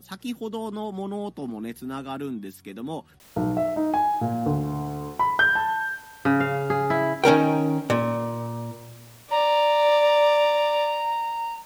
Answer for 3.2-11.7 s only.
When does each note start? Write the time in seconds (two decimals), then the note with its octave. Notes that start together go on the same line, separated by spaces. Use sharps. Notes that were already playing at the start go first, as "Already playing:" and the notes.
3.36 B1
3.57 E5
3.76 D#4
3.94 G#5
4.21 A#2
4.46 D2
5.19 B5
5.39 G6
5.55 A5
6.25 C#3
6.40 F5
6.70 G#4
6.90 E4
7.24 D#3 C#4 A#4 G5
7.90 A#2
9.31 D5 A#5